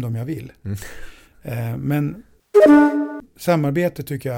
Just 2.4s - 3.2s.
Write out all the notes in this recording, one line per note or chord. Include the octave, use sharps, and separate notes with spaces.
G#4
D#5
D4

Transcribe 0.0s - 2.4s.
om jag vill. Mm. Eh, men